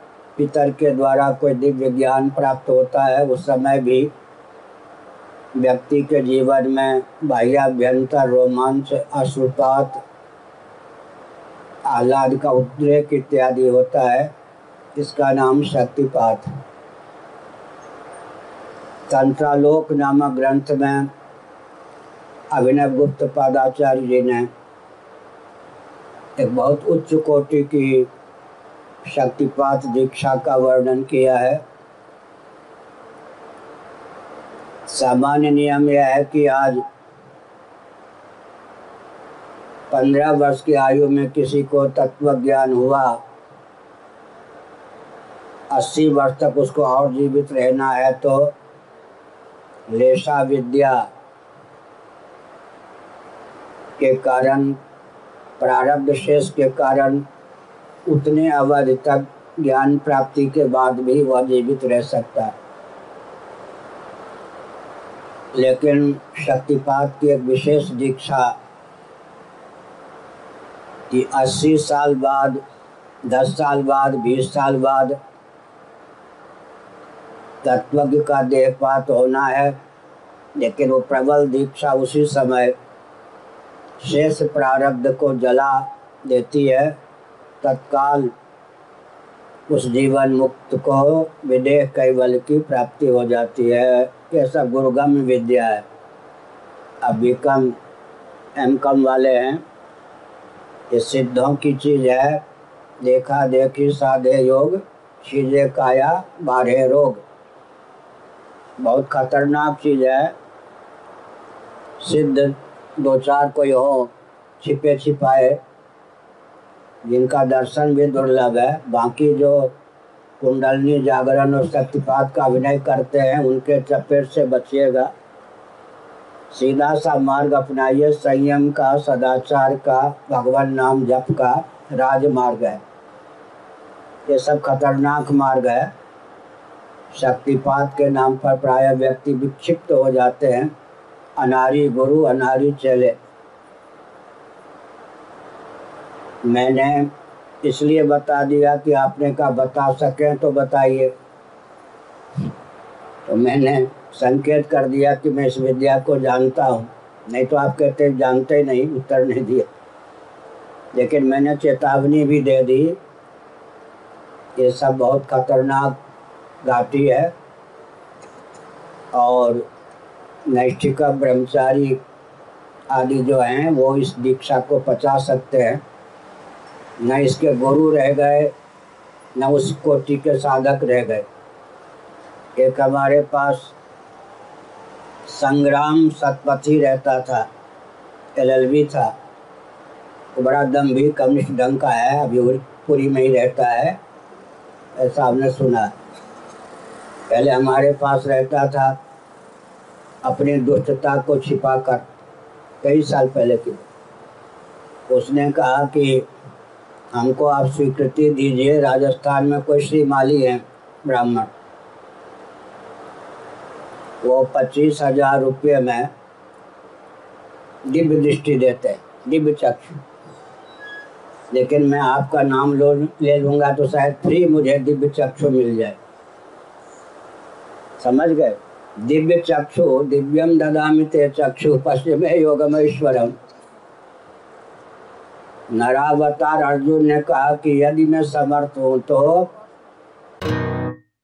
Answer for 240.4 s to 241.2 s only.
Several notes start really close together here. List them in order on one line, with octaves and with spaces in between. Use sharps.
F#2 D#3 B2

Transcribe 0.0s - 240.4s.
पितर के द्वारा कोई दिव्य ज्ञान प्राप्त होता है, उस समय भी व्यक्ति के जीवन में बाह्याभ्यंतर रोमांच, अश्रुपात, आह्लाद का उद्रेक इत्यादि होता है। इसका नाम शक्तिपात। तंत्रालोक नामक ग्रंथ में अभिनव गुप्त पादाचार्य जी ने एक बहुत उच्च कोटि की शक्तिपात दीक्षा का वर्णन किया है। सामान्य नियम यह है कि आज पंद्रह वर्ष की आयु में किसी को तत्व ज्ञान हुआ, अस्सी वर्ष तक उसको और जीवित रहना है तो लेशा विद्या के कारण, प्रारब्ध शेष के कारण, उतने अवधि तक ज्ञान प्राप्ति के बाद भी वह जीवित रह सकता। है लेकिन शक्तिपात की एक विशेष दीक्षा कि 80 साल बाद 10 साल बाद 20 साल बाद तत्वज्ञ का देहपात होना है, लेकिन वो प्रबल दीक्षा उसी समय शेष प्रारब्ध को जला देती है। तत्काल उस जीवन मुक्त को विदेह कैवल की प्राप्ति हो जाती है। ये सब गुरुगम विद्या है। अब बी कम, एम कम वाले हैं। ये सिद्धों की चीज़ है। देखा देखी साधे योग, चीज़े काया बाढ़े रोग। बहुत खतरनाक चीज़ है। सिद्ध दो चार कोई हो, छिपे छिपाए, जिनका दर्शन भी दुर्लभ है। बाकी जो कुंडलनी जागरण और शक्तिपात का अभिनय करते हैं, उनके चपेट से बचिएगा। सीधा सा मार्ग अपनाइए, संयम का, सदाचार का, भगवान नाम जप का राजमार्ग है। ये सब खतरनाक मार्ग है। शक्तिपात के नाम पर प्राय व्यक्ति विक्षिप्त हो जाते हैं। अनारी गुरु, अनारी चले। मैंने इसलिए बता दिया कि आपने कहा बता सकें तो बताइए। तो मैंने संकेत कर दिया कि मैं इस विद्या को जानता हूँ। नहीं तो आप कहते जानते नहीं, उत्तर नहीं दिया। लेकिन मैंने चेतावनी भी दे दी। ये सब बहुत खतरनाक घाटी है। और नैष्ठिक ब्रह्मचारी आदि जो हैं, वो इस दीक्षा को पचा सकते हैं। न इसके गुरु रह गए, न उस कोटि के साधक रह गए। एक हमारे पास संग्राम सतपथी रहता था एलएलबी था। तो बड़ा दम भी कम्युनिस्ट ढंग का है, अभी पूरी में ही रहता है, ऐसा हमने सुना। पहले हमारे पास रहता था अपनी दुष्टता को छिपा कर कई साल पहले की उसने कहा कि हमको आप स्वीकृति दीजिए, राजस्थान में कोई श्री माली है, ब्राह्मण। वो पच्चीस हज़ार रुपये में दिव्य दृष्टि देते हैं दिव्य चक्षु। लेकिन मैं आपका नाम लो, ले लूँगा तो शायद फ्री मुझे दिव्य चक्षु मिल जाए। समझ गए? दिव्य चक्षु दिव्यम ददामि ते चक्षु, पश्चिम योगमेश्वरम। नरावतार अर्जुन ने कहा कि यदि मैं समर्थ हूँ तो